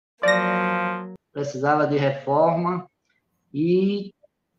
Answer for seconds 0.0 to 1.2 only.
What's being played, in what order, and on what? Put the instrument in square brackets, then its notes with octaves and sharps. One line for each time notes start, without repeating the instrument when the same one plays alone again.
[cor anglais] F3 [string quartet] F#3 A#3 [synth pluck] D5 A#6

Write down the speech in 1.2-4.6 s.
precisava de reforma, e